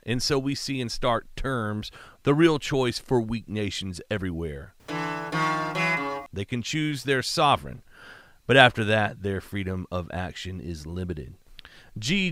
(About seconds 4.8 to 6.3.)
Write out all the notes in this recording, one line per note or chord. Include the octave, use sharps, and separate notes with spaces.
D3 E3
D#3 F3
E3 F#3
C#3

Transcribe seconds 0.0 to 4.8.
And so we see in stark terms the real choice for weak nations everywhere.